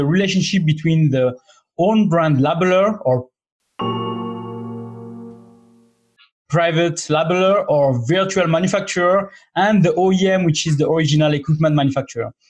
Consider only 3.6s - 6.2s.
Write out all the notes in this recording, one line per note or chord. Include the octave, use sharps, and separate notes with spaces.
A#2 F#3 G4 A5 C#6 F7